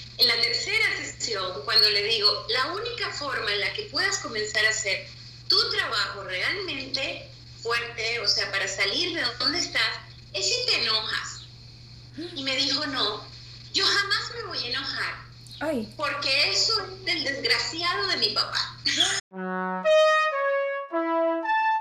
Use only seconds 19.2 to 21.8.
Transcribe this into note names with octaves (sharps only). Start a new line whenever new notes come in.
F#3
D#5
C#5
E4
A5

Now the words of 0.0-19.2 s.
En la tercera sesión, cuando le digo, la única forma en la que puedas comenzar a hacer tu trabajo realmente fuerte, o sea, para salir de donde estás, es si te enojas y me dijo, no, yo jamás me voy a enojar. Porque eso es del desgraciado de mi papá.